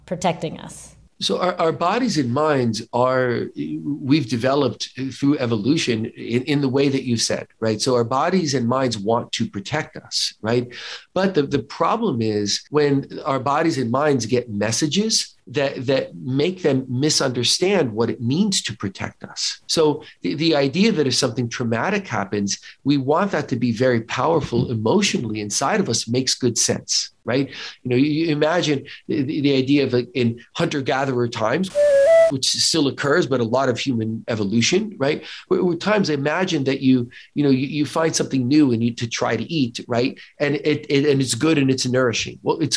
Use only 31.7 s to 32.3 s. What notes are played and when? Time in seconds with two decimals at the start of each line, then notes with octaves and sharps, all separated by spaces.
31.75 D5
31.91 C#5
32.07 E5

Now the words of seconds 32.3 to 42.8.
which still occurs, but a lot of human evolution, right? Where, where times imagine that you, you know, you, you find something new and you to try to eat, right? And it, it and it's good and it's nourishing. Well, it's